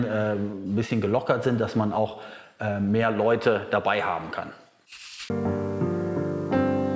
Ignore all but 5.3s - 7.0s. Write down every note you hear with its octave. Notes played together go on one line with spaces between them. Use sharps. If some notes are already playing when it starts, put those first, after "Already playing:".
Already playing: G2 D3 A#3
G2
F3
D3
G2 C4